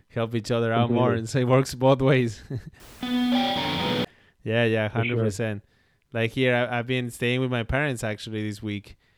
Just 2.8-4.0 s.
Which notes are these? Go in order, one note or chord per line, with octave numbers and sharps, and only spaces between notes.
B3
C#5 D5 G5
F2 D3 A#5
A#2 D3 D#3 F#3 G#3 B3